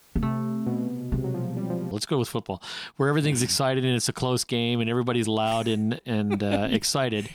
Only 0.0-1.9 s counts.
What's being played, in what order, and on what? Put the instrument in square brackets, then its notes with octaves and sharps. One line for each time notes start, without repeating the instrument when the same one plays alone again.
[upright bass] A#3
[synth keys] C3 [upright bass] A3
[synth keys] B2
[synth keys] C3 [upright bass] G#3
[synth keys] F#3
F3
G3
F3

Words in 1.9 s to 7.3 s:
Let's go with football, where everything's excited and it's a close game and everybody's loud and and uh, excited.